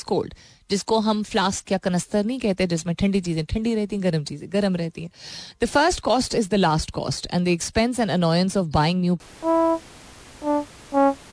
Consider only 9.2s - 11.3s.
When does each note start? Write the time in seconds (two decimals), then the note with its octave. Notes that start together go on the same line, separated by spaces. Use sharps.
9.44 E4
10.44 D4
10.93 C#4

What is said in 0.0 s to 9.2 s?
cold. जिसको हम फ्लास्क या कनस्तर नहीं कहते, जिसमें ठंडी चीज़ें ठंडी रहती हैं गर्म चीज़ें गर्म रहती हैं। The first cost is the last cost and the expense and annoyance of buying new